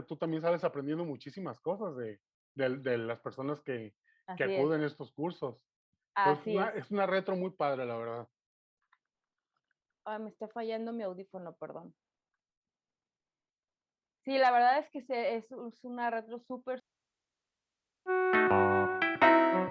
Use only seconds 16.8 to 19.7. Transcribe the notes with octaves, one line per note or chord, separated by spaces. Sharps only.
F#4
A3 D#4
G2
E4 G5
C4 D#4 E4 F#4 E5 A#5
F#3